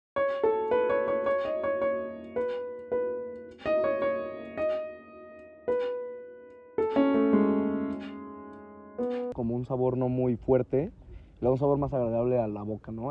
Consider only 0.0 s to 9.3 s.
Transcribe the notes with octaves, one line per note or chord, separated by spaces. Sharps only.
C#5
A4
B4
C#5
C#5
C#5
D#5
C#5
C#5
B4
B4
D#5
C#5
C#5
D#5
B4
A4
C#4
A3
G#3
B3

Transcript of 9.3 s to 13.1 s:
Como un sabor no muy fuerte. Le da un sabor más agradable a la boca, ¿no?